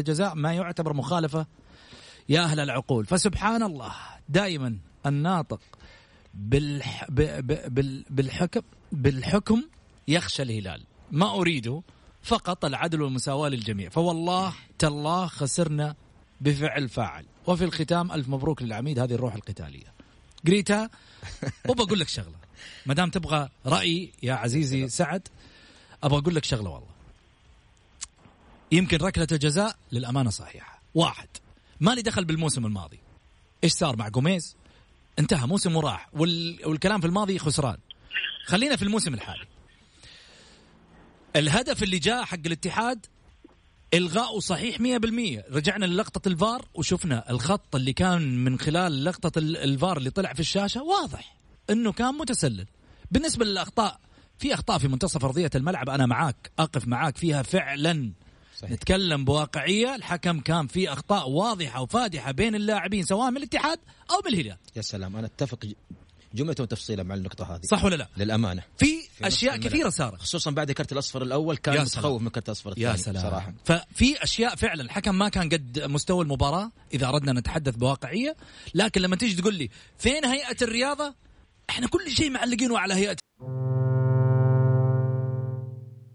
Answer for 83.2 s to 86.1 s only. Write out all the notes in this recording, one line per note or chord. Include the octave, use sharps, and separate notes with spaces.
A2 C3